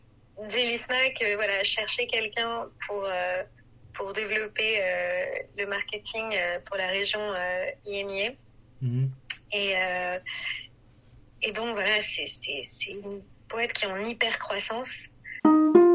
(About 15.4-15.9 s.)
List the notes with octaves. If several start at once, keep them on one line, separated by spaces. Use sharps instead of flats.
D#4
F4